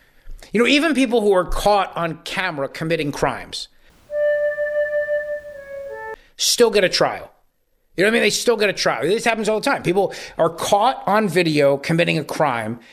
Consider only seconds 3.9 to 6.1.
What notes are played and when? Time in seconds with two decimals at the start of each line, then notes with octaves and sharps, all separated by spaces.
4.10 D5
5.52 C#5
5.88 A4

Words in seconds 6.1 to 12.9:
still get a trial. You know what I mean? They still get a trial. This happens all the time. People are caught on video committing a crime.